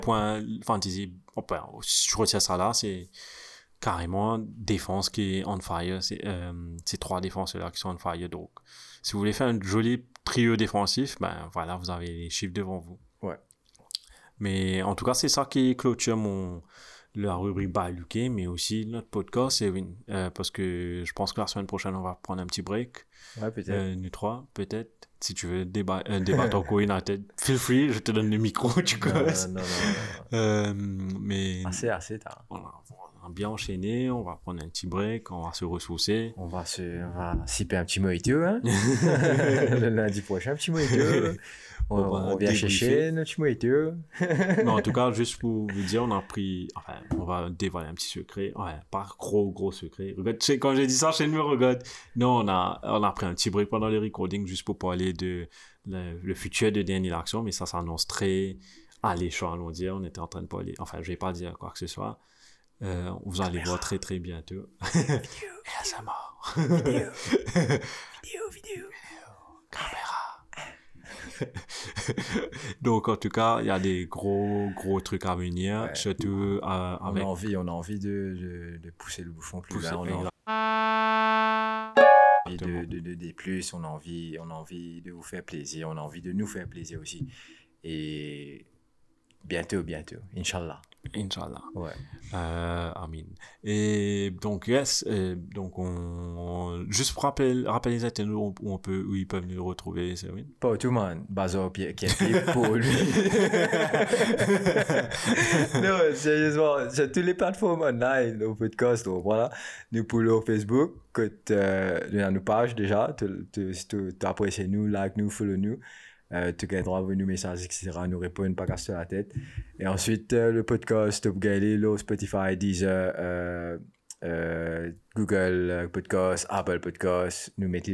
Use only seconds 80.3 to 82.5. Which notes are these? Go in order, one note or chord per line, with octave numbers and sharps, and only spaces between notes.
A3
C#5 D5 F#5 G#5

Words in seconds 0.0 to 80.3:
point fantasy, enfin, je retiens ça là, c'est carrément défense qui est on fire. C'est euh, ces trois défenseurs-là qui sont on fire. Donc, si vous voulez faire un joli trio défensif, ben voilà, vous avez les chiffres devant vous. Ouais. Mais en tout cas, c'est ça qui clôture mon la rubrique Baluqué, mais aussi notre podcast, Evin. Euh, parce que je pense que la semaine prochaine, on va prendre un petit break. Ouais, peut-être. Euh, nous trois, peut-être. Si tu veux déba euh, débattre encore United, feel free, je te donne le micro, tu non, connais. non, non, non, mais. Assez, assez tard. va bien enchaîner, on va prendre un petit break, on va se ressourcer. On va se, on va siper un petit mojito, hein. le lundi prochain, un petit mojito. On, On va on vient chercher notre petit mojito. Mais en tout cas, juste pour vous dire, on a pris, enfin, on va dévoiler un petit secret. Ouais, pas gros, gros secret. Regarde, quand j'ai dit ça, chez me regarde. Non, on a, on a pris un petit break pendant les recordings juste pour parler de le, le futur de Daniel Action, mais ça s'annonce très alléchant, allons dire. On était en train de parler, enfin, je vais pas dire quoi que ce soit. Euh, vous allez voir très, très bientôt. Ça mort. Vidéo. vidéo, vidéo. Caméra. Donc, en tout cas, il y a des gros, gros trucs à venir, Ouais. surtout euh, On a envie, on a envie de, de, de pousser le bouchon plus Pousser, loin, on a